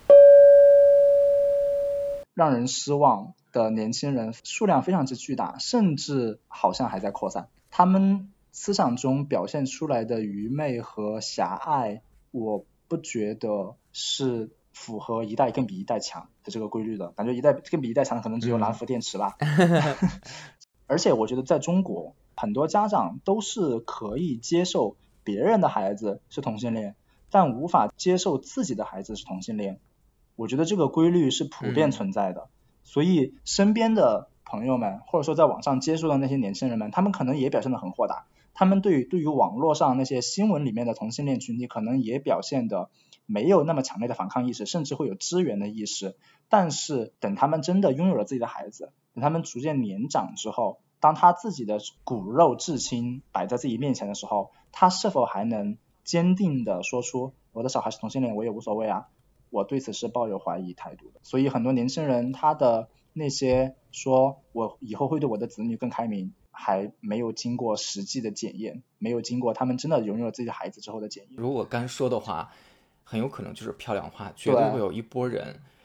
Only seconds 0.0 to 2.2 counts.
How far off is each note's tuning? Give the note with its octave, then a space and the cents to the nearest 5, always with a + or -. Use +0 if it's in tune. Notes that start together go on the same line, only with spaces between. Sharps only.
C#5 +40